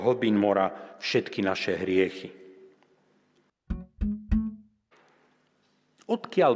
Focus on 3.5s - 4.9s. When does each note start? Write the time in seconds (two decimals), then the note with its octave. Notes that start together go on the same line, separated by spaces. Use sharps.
3.70 F#3
4.01 G#3
4.31 A3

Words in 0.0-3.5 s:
hlbín mora všetky naše hriechy.